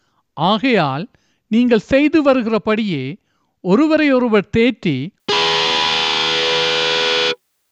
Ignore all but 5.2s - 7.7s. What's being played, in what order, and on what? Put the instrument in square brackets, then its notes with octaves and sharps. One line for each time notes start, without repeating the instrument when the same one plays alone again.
[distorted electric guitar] G#4 B4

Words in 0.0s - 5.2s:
ஆகையால் நீங்கள் செய்து வருகிறபடியே ஒருவரை ஒருவர் தேற்றி